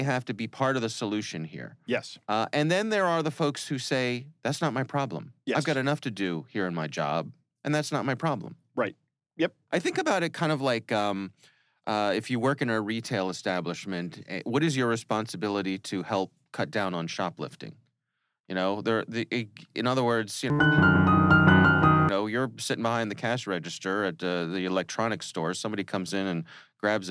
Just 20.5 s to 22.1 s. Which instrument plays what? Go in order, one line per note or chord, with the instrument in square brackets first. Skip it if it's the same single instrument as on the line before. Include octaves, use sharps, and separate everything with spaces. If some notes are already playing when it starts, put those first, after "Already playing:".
Already playing: [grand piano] D3
D#3 F#6
F#2 F6
F#2
D#6
D#3
D#3 F6
F#2 F#6
F#2 F6
D#3 D#6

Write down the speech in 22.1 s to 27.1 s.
know, you're sitting behind the cash register at uh, the electronics store. Somebody comes in and grabs